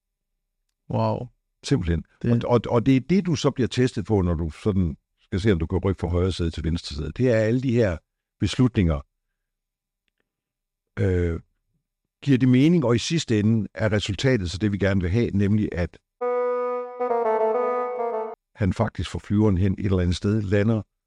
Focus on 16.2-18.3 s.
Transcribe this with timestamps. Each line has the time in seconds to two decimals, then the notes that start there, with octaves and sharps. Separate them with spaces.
16.21 B3
17.00 B3
17.10 A#3
17.25 A3
17.40 A3
17.54 B3
17.98 A#3
18.13 A3